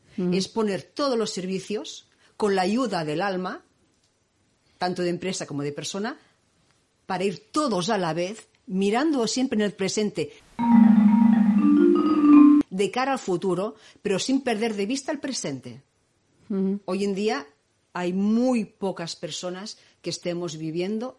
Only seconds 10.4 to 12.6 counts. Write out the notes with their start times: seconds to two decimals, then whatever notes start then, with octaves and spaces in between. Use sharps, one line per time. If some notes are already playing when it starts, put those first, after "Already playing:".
10.59 A#3
10.72 G#3
10.83 G3
10.96 G#3
11.08 A#3
11.21 G#3
11.33 G3
11.46 G#3
11.58 D4
11.77 F4
11.95 D#4
12.06 D#4
12.15 D4
12.25 D4
12.33 C4